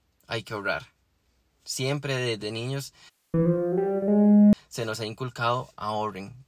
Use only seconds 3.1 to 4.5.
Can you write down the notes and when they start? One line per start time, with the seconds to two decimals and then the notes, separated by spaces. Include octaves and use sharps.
3.34 E3
3.46 F3
3.72 F#3
3.77 G3
4.02 G3
4.08 G#3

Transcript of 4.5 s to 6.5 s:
se nos ha inculcado ahorren.